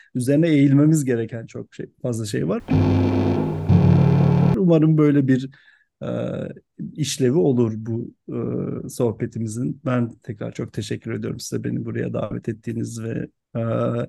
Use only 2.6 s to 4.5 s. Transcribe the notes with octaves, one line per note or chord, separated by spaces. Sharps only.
G2 D#3 C4
G2 C#3 F3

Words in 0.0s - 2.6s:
Üzerine eğilmemiz gereken çok şey, fazla şey var.